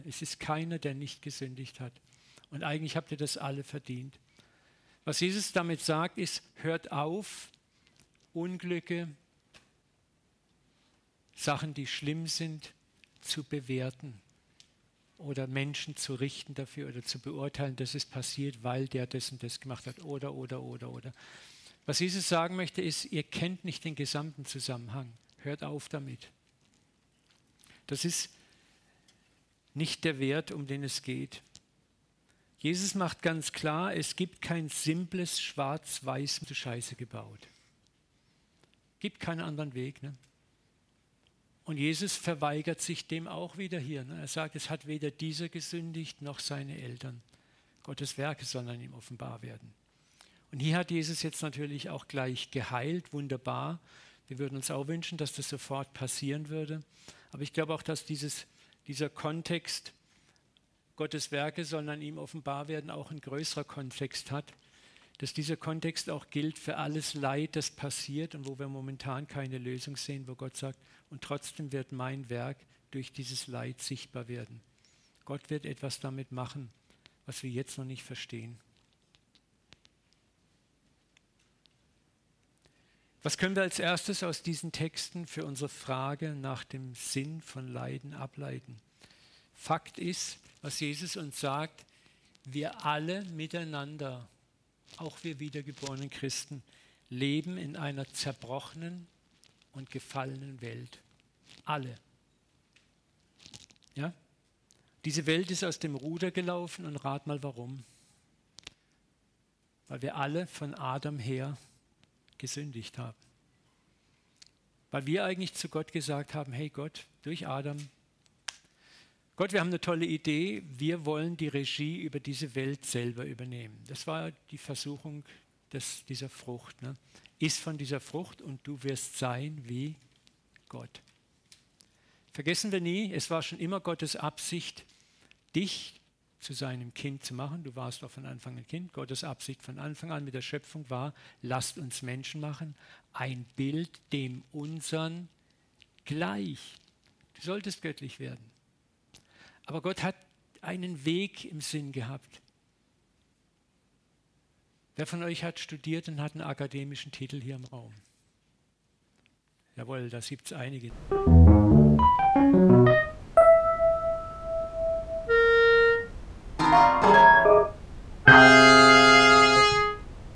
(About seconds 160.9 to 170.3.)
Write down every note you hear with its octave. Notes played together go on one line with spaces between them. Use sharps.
G4
E2
G#2
D2
B5
G5
C#4
F#3
B2
D#5
E5
A#4
D#3 B3 C4 A#4 A5
G3 F4 D#5 F5 C#6
C3 E3 G3 A#3 G#4 A5
E3 C#5 E5 G#6
G#4 D#5 D6
C3 G#4 F5 G6